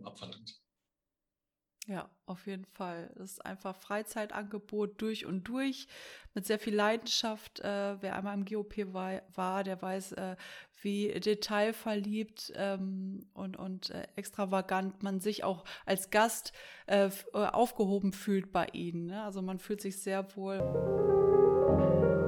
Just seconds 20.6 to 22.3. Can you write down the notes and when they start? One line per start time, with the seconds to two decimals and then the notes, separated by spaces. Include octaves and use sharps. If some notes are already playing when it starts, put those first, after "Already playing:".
Already playing: F2 C#3 F3 C5 D#5
20.74 A#4
20.86 G4
20.98 G#4
21.09 G4
21.20 G#4
21.33 G#4
21.44 A#4
21.55 C5
21.62 C#5
21.68 F2 D#3 G3 C4 D#5
21.78 C#5
21.90 C5
22.02 A#4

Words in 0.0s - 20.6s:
abverlangt. Ja, auf jeden Fall. Es ist einfach Freizeitangebot durch und durch mit sehr viel Leidenschaft. Äh, wer einmal im GOP war, war der weiß, äh, wie detailverliebt ähm, und, und äh, extravagant man sich auch als Gast äh, äh, aufgehoben fühlt bei ihnen. Ne? Also man fühlt sich sehr wohl